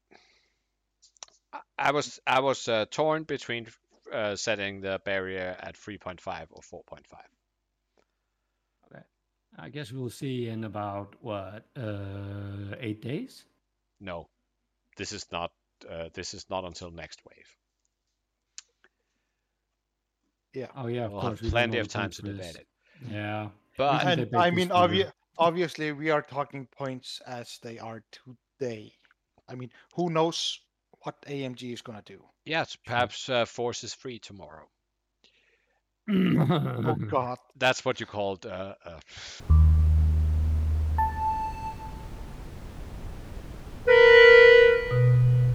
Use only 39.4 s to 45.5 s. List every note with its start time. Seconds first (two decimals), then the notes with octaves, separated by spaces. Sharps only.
39.50 D#2
40.98 A5
43.88 A#4 B4
44.91 B2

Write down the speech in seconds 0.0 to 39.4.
I was I was uh, torn between uh, setting the barrier at 3.5 or 4.5. I guess we'll see in about what uh, eight days. No, this is not uh, this is not until next wave. Yeah. Oh yeah, of We'll course. have plenty of time to debate it. Yeah, But And- And I mean, obvi- obviously, we are talking points as they are today. I mean, who knows what AMG is going to do? yes, perhaps uh, Force is free tomorrow. Oh, God. That's what you called uh, uh,